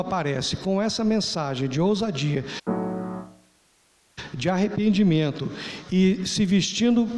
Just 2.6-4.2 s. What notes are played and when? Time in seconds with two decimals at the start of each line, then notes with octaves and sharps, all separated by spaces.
2.67 B1 A2 F#3